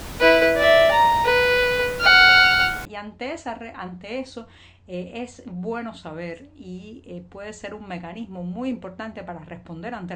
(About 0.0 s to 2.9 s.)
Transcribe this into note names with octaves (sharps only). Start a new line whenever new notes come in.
E4 B4
D5 E5
A#5
B4
F#5 F6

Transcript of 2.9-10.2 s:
Y ante, esa, ante eso eh, es bueno saber y eh, puede ser un mecanismo muy importante para responder ante